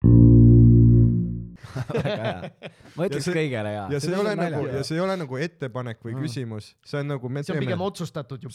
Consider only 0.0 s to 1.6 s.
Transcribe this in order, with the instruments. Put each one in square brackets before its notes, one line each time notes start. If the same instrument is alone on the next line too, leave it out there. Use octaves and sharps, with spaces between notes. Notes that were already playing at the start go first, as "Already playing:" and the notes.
[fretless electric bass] A#1